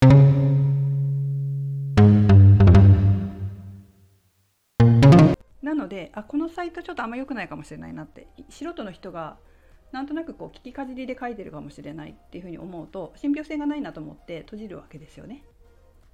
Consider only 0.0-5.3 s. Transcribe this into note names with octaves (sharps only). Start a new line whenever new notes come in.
C3
C#3
G#2
G2
G2
F2
G2
A#2
C#3
F3
D#3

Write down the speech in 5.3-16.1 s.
なのであこのサイトちょっとあんま良くないかもしれないなって素人の人がなんとなくこう聞きかじりで書いてるかもしれないっていうふうに思うと信憑性がないなと思って閉じるわけですよね。